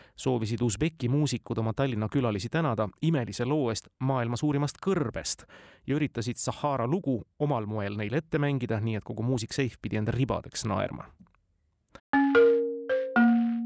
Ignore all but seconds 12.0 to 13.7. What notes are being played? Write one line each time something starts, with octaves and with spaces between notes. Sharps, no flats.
C#4
A#4
C5
A#3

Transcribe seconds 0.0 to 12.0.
soovisid Usbeki muusikud oma Tallinna külalisi tänada imelise loo eest maailma suurimast kõrbest ja üritasid Sahara lugu omal moel neile ette mängida, nii et kogu muusik-seif pidi enda ribadeks naerma